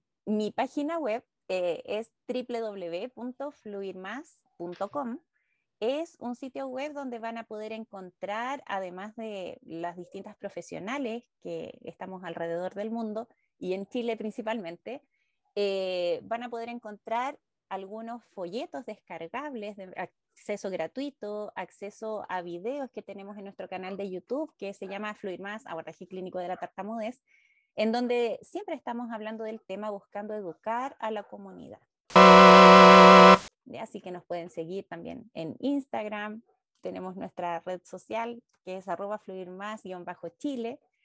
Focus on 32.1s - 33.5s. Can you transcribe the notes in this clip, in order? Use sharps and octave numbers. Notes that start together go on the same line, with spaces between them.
F#3 B4 C5 D5 E5